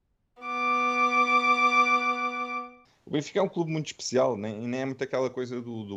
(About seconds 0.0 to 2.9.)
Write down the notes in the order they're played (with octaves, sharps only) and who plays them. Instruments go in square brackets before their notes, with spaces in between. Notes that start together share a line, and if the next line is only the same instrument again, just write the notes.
[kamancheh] B3 D6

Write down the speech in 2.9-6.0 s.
O Benfica é um clube muito especial, nem, nem é muito aquela coisa do, do